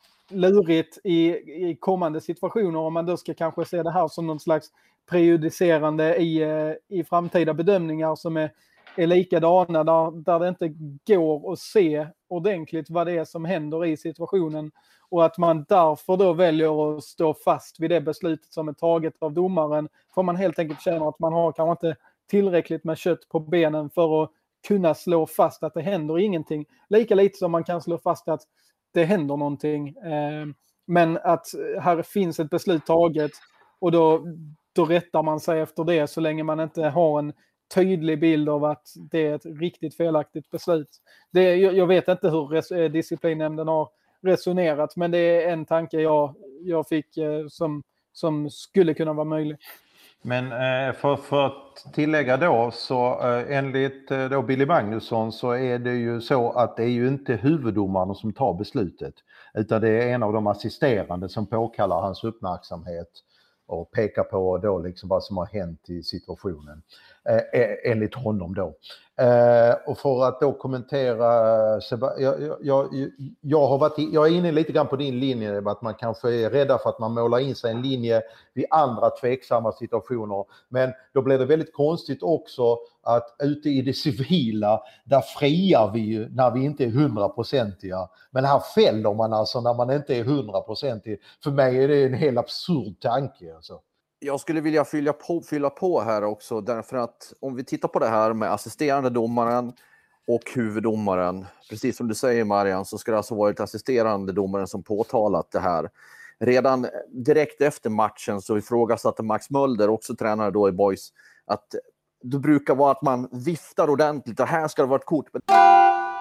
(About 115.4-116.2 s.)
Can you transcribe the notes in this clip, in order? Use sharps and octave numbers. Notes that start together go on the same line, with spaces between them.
F4 G4 B4